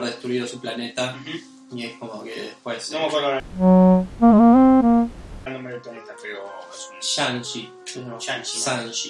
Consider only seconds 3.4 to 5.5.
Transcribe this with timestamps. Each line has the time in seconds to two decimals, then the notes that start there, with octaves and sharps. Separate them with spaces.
3.54 F#3
4.21 A#3
4.32 G#3
4.39 A#3
4.56 C4
4.82 A#3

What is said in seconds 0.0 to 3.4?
destruido su planeta. Y es como que después No me acuerdo ahora